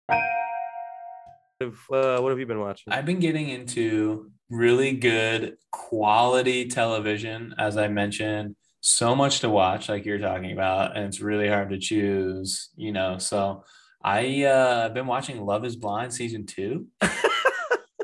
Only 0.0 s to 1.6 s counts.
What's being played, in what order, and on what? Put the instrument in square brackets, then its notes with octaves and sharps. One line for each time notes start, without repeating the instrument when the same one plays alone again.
[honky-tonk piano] F5 F#5 A#5 G6 D7 D#7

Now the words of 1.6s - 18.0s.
have uh, what have you been watching? I've been getting into really good quality television, as I mentioned so much to watch, like you're talking about, and it's really hard to choose, you know. So I uh been watching Love is Blind season two.